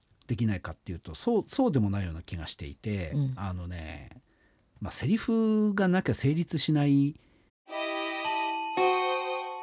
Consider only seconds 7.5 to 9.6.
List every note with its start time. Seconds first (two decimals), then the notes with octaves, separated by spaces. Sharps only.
7.69 E4 G4 D#5
8.25 A5 D#7 F#7
8.77 F#4 C5 G5 D#6 C#7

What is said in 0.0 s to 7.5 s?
できないかっていうとそうそうでもないような気がしていて、うんあのね、まあ、セリフがなきゃ成立しない